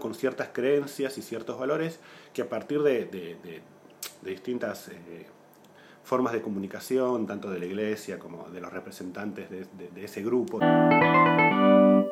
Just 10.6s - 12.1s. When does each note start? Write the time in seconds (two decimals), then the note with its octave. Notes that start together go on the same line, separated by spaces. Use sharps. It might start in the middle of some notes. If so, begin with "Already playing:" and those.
Already playing: E3 B3 D4 G4
10.91 A4
11.01 E3 B3 D4 B4
11.14 C5
11.26 B4
11.39 A4
11.51 G3 B3 D4 D5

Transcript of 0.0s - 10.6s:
con ciertas creencias y ciertos valores que a partir de, de, distintas... Eh, formas de comunicación, tanto de la iglesia como de los representantes de, ese grupo,